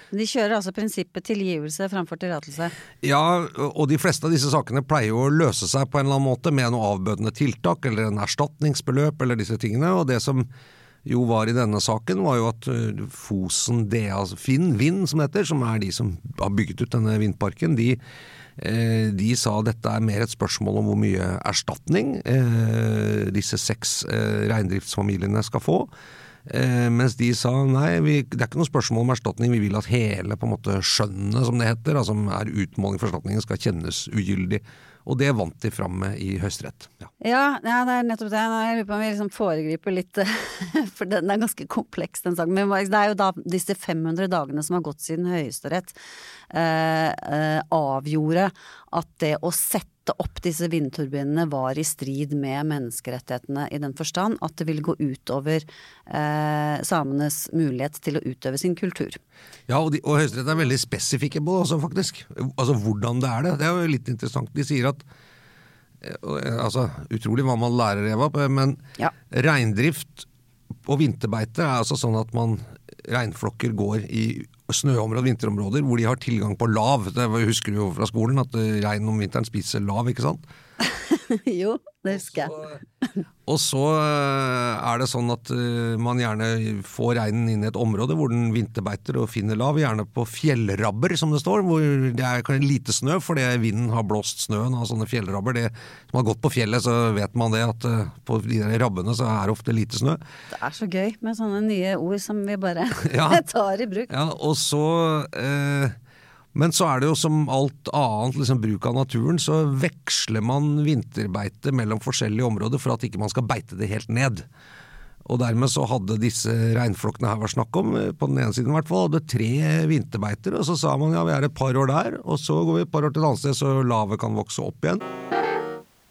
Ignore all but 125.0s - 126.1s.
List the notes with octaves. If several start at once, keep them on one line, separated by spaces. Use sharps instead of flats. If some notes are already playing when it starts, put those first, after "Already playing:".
Already playing: C3 D#3 F#3
D#3 F#3 A#3 F4 G4
G4 A4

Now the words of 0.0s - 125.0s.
De kjører altså prinsippet tilgivelse framfor tillatelse. Ja, og de fleste av disse sakene pleier jo å løse seg på en eller annen måte med noe avbøtende tiltak eller en erstatningsbeløp eller disse tingene, og det som jo var i denne saken, var jo at øh, Fosen DA, Finn Vind som det heter, som er de som har bygget ut denne vindparken, de, eh, de sa dette er mer et spørsmål om hvor mye erstatning eh, disse seks eh, reindriftsfamiliene skal få. Eh, mens de sa nei, vi, det er ikke noe spørsmål om erstatning, vi vil at hele på en måte skjønnet, som det heter, altså er utmåling for erstatningen, skal kjennes ugyldig. Og det vant de fram med i Høyesterett. Ja. Ja, ja, det er nettopp det. Jeg lurer på om vi liksom foregriper litt, for den er ganske kompleks, den saken. Men det er jo da disse 500 dagene som har gått siden Høyesterett eh, eh, avgjorde at det å sette opp disse vindturbinene var i strid med menneskerettighetene i den forstand at det ville gå utover eh, samenes mulighet til å utøve sin kultur. Ja, og, de, og Høyesterett er veldig spesifikke på det også, faktisk. Altså hvordan det er det. Det er jo litt interessant. De sier at eh, Altså, utrolig hva man lærer, Eva, men Ja. reindrift og vinterbeite er altså sånn at man Reinflokker går i snøområder, vinterområder, hvor de har tilgang på lav. Det husker du jo fra skolen, at eh, rein om vinteren spiser lav, ikke sant? jo, det husker jeg. Og så eh, er det sånn at eh, man gjerne får reinen inn i et område hvor den vinterbeiter og finner lav, gjerne på fjellrabber, som det står, hvor det er lite snø fordi vinden har blåst snøen av sånne fjellrabber. Det, som har gått på fjellet, så vet man det at eh, på de der rabbene så er det ofte lite snø. Det er så gøy med sånne nye ord som vi bare Ja. tar i bruk. Ja, og så eh, Men så er det jo som alt annet liksom bruk av naturen, så veksler man vinterbeite mellom forskjellige områder for at ikke man skal beite det helt ned. Og dermed så hadde disse reinflokkene her vært snakk om, eh, på den ene siden i hvert fall, hadde tre vinterbeiter. Og så sa man ja, vi er et par år der, og så går vi et par år til et annet sted så lavet kan vokse opp igjen.